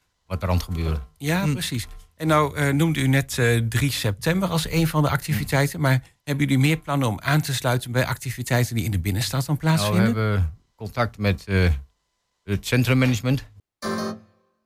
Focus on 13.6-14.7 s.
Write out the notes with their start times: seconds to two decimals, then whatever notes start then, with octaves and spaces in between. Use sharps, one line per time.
13.82 A1 G2 F3 A3 C4 D5
13.98 D#5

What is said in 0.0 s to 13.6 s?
wat er aan het gebeuren. Ja, precies. En nou eh, noemde u net eh 3 september als een van de activiteiten. Maar hebben jullie meer plannen om aan te sluiten bij activiteiten die in de binnenstad dan Nou, we plaatsvinden? hebben contact met eh, het centrummanagement.